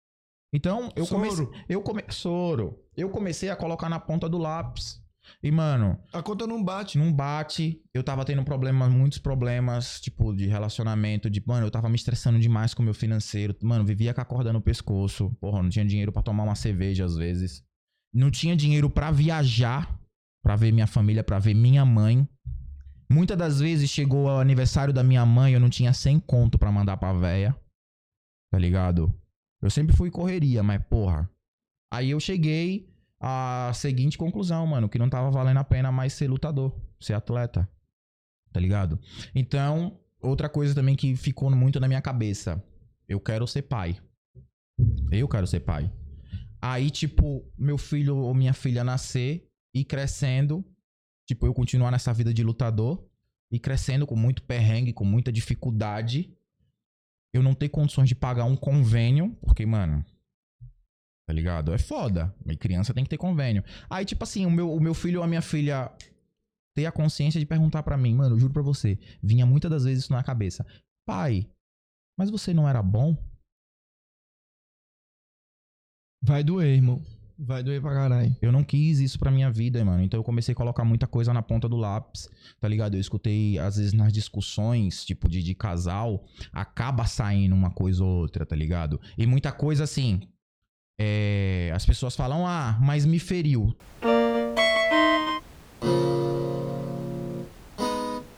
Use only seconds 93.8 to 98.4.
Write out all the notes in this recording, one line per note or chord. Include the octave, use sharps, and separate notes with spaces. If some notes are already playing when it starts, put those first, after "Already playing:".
A#3 D5
E5 C#6
D#4 C6
A#2 C#3 F3
G#3 B3 D#4